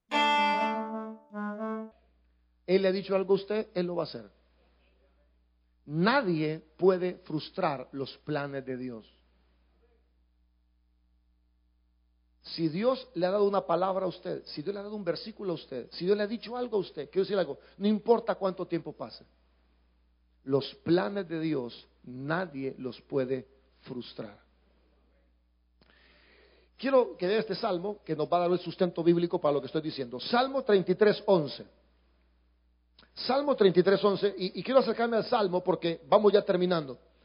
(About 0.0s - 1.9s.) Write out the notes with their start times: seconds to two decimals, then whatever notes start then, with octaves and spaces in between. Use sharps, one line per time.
0.11 A3 D4
0.35 G#3
0.54 G#3
0.59 A3
0.76 A3
0.92 A3
1.33 G#3
1.57 A3